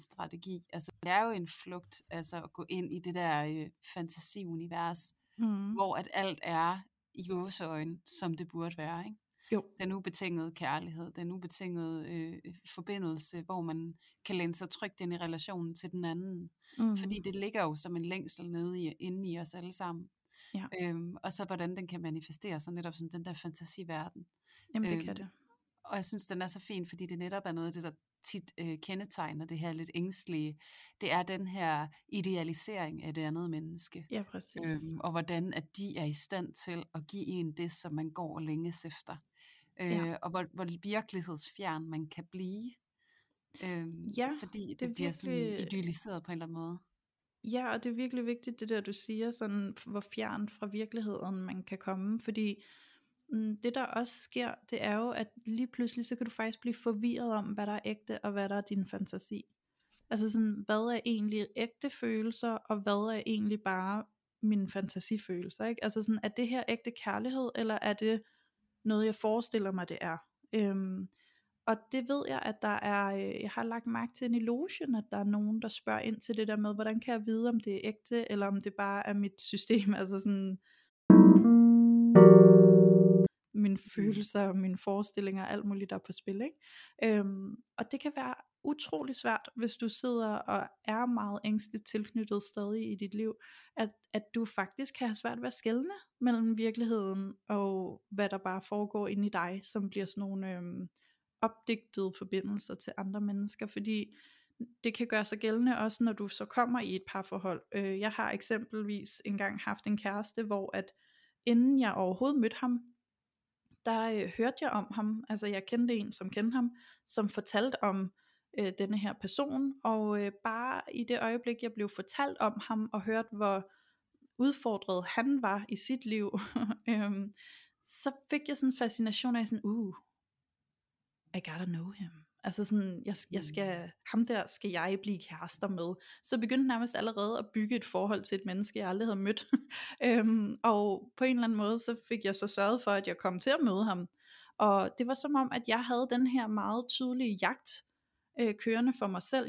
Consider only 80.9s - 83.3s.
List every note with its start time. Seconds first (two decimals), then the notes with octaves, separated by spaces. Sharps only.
81.10 F#3 G3 A3 B3 D#4 E4
81.44 A#3
82.15 E3 F#3 F#4 G4 A#4 D5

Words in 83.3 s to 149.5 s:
mine følelser, og mine forestillinger, alt muligt der er på spil, ikke? Øhm, og det kan være utrolig svært, hvis du sidder og er meget ængsteligt tilknyttet stadig i dit liv, at, at du faktisk kan have svært ved at skelne mellem virkeligheden og hvad der bare foregår inde i dig, som bliver sådan nogle øhm, opdigtede forbindelser til andre mennesker, fordi det kan gøre sig gældende også, når du så kommer i et parforhold. Øh, jeg har eksempelvis engang haft en kæreste, hvor at inden jeg overhovedet mødte ham, der øh, hørte jeg om ham, altså jeg kendte en, som kendte ham, som fortalte om øh, denne her person, og øh, bare i det øjeblik, jeg blev fortalt om ham, og hørte, hvor udfordret han var i sit liv, øhm, så fik jeg sådan en fascination af sådan, uh, I gotta know him. Altså sådan, jeg, jeg skal, ham der skal jeg blive kærester med. Så begyndte nærmest allerede at bygge et forhold til et menneske, jeg aldrig havde mødt. øhm, og på en eller anden måde, så fik jeg så sørget for, at jeg kom til at møde ham. Og det var som om, at jeg havde den her meget tydelige jagt øh, kørende for mig selv.